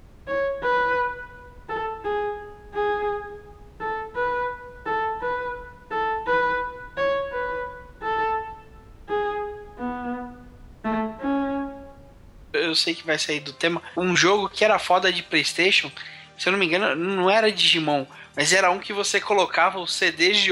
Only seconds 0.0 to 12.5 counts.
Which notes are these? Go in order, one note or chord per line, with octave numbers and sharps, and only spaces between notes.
C#5
B4
A4
G#4
G#4
A4
B4
A4
B4
A4
B4
C#5
B4
A4
G#4
B3
A3
C#4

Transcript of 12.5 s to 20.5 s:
eu sei que vai sair do tema. Um jogo que era foda de PlayStation, se eu não me engano, não era Digimon, mas era um que você colocava os CDs de